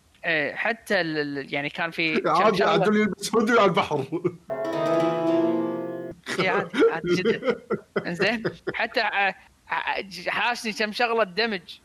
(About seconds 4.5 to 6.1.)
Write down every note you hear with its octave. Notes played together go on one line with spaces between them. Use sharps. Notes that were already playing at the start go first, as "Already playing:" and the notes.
Already playing: C#3 F#3 A3 C4
E4
D#3 D#4
E3 E4
F4
E3 E4
C3 F3 A#3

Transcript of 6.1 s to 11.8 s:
إيه، عادي عادي جدا. إنزين. حتى آه، آه، حاشني كم شغلة دمج